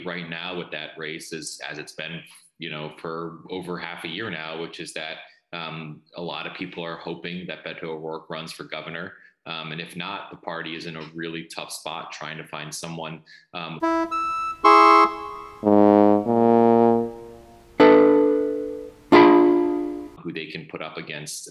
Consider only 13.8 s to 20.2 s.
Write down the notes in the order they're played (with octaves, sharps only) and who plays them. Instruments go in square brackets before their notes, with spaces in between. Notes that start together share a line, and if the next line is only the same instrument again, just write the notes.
[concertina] E4
E6
E4 G#4 C6 C#6 E6
[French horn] G#2
A#2
[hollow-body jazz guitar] D4 A4 B4
D4 F4 G#4 A#5 B5